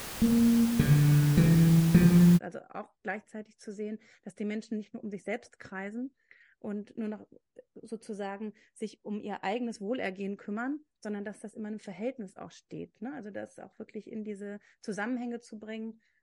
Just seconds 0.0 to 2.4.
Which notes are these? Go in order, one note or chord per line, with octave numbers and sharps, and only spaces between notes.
A#3
D3
E3
F3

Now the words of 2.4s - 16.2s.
Also auch gleichzeitig zu sehen, dass die Menschen nicht nur um sich selbst kreisen, und nur noch sozusagen sich um ihr eigenes Wohlergehen kümmern, sondern dass das immer im Verhältnis auch steht. Ne? Also das auch wirklich in diese Zusammenhänge zu bringen,